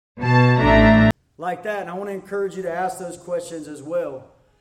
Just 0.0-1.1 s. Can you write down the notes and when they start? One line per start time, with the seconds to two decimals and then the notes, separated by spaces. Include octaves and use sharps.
0.20 B2 A5
0.60 A1 A3 D4 E5 A#5